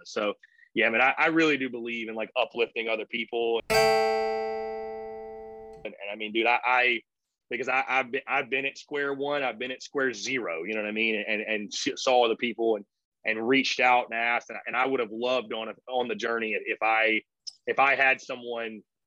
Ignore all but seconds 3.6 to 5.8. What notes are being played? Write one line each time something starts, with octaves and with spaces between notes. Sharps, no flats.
A3 G5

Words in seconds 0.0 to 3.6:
So yeah, I mean, I, I really do believe in like uplifting other people.